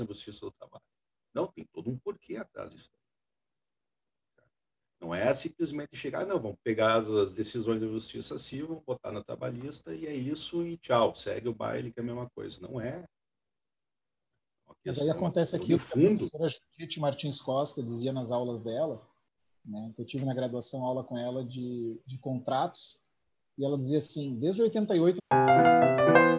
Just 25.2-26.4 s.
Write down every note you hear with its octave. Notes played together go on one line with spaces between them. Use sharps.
C3 G#5
F5
E3 B3
F5
C3 E5
D5
E3 B3
C5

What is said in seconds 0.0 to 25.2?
na Justiça do Trabalho. Não, tem todo um porquê atrás disso. Não é simplesmente chegar, não, vamos pegar as decisões da Justiça Civil, botar na trabalhista e é isso e tchau, segue o baile que é a mesma coisa. Não é. Mas aí acontece aqui, o fundo. a professora Judite Martins Costa dizia nas aulas dela, né, que eu tive na graduação aula com ela de, de contratos, e ela dizia assim, desde 88